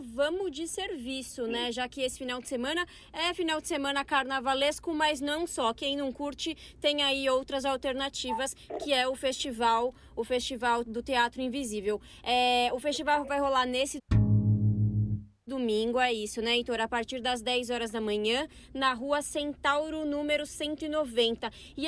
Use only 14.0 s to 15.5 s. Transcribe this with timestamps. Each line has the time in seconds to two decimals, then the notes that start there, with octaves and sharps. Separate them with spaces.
14.11 A1 G#2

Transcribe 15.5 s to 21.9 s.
domingo, é isso, né, Heitor? A partir das 10 horas da manhã, na rua Centauro, número 190. E